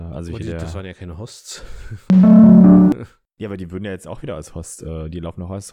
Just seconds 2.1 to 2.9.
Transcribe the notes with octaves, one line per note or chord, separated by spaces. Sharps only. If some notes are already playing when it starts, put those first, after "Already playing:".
Already playing: F#3
A3
F#3
D4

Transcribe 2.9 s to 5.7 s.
ja, aber die würden ja jetzt auch wieder als Host, äh, die laufen noch als